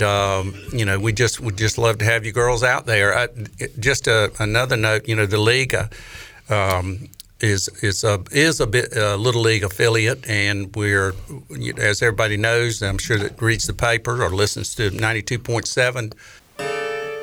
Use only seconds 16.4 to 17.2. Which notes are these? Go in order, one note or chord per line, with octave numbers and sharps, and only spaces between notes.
C#3 A4 D5